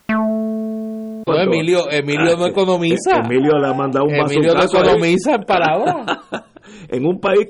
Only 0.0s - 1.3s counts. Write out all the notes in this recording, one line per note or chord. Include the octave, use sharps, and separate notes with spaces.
A3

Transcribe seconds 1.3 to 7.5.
Pantoja. Emilio, Emilio no economiza. Emilio le ha mandado un Emilio no economiza en palabras. en un país